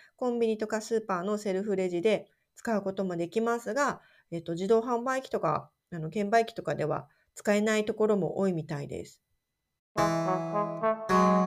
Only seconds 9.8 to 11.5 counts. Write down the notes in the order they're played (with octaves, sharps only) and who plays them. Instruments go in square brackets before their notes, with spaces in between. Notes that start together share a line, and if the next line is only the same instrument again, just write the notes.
[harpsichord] E3 [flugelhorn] G#3
[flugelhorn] F#3
G#3
A3
[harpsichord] F#3 [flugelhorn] G#3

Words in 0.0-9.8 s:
コンビニとかスーパーのセルフレジで使うこともできますが、えっ、と、自動販売機とか、あの、券売機とかでは使えないところも多いみたいです。